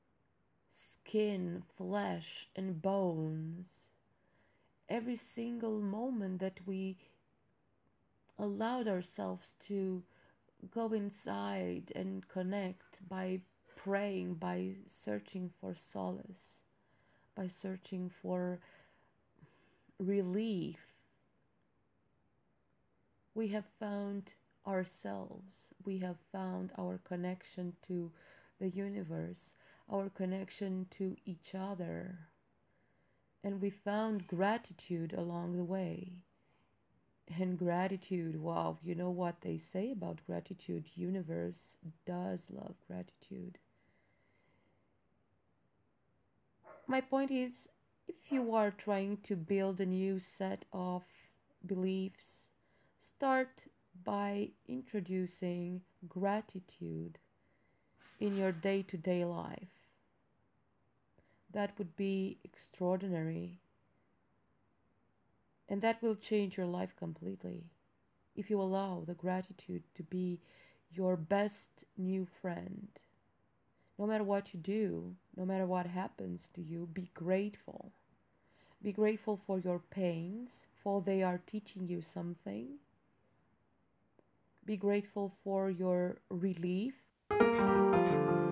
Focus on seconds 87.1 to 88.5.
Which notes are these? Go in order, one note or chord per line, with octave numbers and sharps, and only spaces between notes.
G#4
A#3 A#4
G3
G4
G3
F3 F4
D3
F3